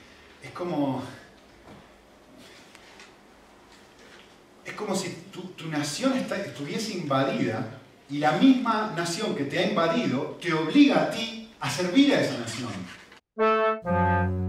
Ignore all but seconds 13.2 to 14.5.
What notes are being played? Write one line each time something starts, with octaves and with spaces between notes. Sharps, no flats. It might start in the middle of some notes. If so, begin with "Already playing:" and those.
A3 A4
F#2 F3 F#3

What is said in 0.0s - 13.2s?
es como, es como si tu, nación estuviese invadida y la misma nación que te ha invadido te obliga a ti a servir a esa nación.